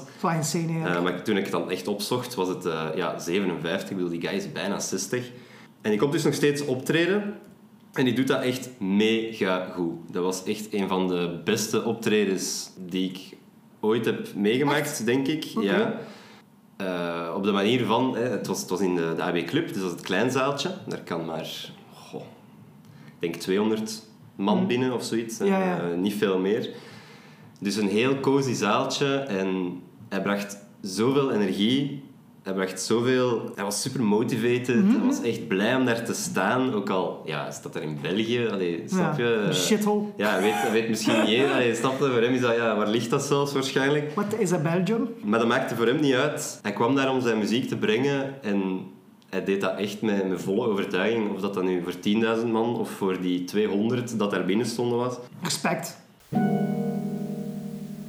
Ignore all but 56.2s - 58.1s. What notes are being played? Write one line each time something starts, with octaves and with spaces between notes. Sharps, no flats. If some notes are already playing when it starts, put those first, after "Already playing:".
D#3 G3 G#3 A#3 F#5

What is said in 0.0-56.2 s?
Dat wel insane, eigenlijk. Eh, maar toen ik het dan echt opzocht, was het eh, ja, 57. Ik bedoel, die guy is bijna 60. En die komt dus nog steeds optreden. En die doet dat echt mega goed. Dat was echt een van de beste optredens die ik ooit heb meegemaakt, denk ik. Ja. Eh, op de manier van, hè, het, was, het was in de, de AB Club, dus dat is het klein zaaltje. Daar kan maar, denk 200 man binnen of zoiets. hè. Mm. Ja, ja. Eh, niet veel meer. Dus een heel cozy zaaltje en hij bracht zoveel energie. Hij bracht zoveel... Hij was super motivated. Mhm. Hij was echt blij om daar te staan. Ook al ja, hij staat daar in België. Allee, snap Ja, je? een shithole. Ja, hij weet, weet misschien niet. Allee, snap je? Voor hem is dat... Ja, waar ligt dat zelfs waarschijnlijk? Wat is dat, Belgium? Maar dat maakte voor hem niet uit. Hij kwam daar om zijn muziek te brengen en hij deed dat echt met, met volle overtuiging. Of dat dan nu voor 10.000 man of voor die 200 dat daar binnen stonden was. Respect.